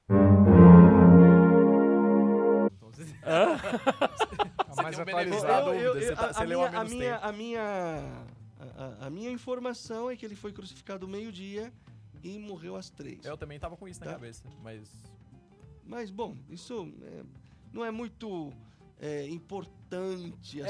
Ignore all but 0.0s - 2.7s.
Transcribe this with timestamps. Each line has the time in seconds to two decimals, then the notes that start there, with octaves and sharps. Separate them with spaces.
0.11 G2 G#3
0.45 F2 C#4 F4 A#4
0.78 G#3
1.12 C#4 F4 A#4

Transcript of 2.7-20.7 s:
Então você, Hã? Tá mais um atualizado. Eu- eu- você eu- tá- a, você a leu minha, há menos a minha, tempo. a minha, a, a- a minha informação é que ele foi crucificado meio-dia e morreu às três. Eu também tava com isso na Tá. cabeça. Mas Mas, bom, isso é, não é muito é, importante assim.